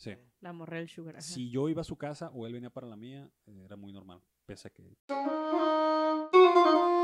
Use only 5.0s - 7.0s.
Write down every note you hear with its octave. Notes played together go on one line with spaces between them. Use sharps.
C#4
D#4
F4
D#4
F#4
F4
F4
D#4
F4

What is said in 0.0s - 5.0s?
Sí. La morra del sugar. ajá. si yo iba a su casa o él venía para la mía, eh, era muy normal, pese a que